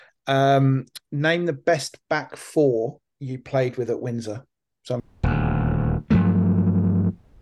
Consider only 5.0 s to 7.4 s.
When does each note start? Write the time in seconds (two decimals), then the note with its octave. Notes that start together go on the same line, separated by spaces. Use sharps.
5.23 D#1 D2
6.10 G2 F3 F#3 A3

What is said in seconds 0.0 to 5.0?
Um, name the best back four you played with at Windsor. So I'm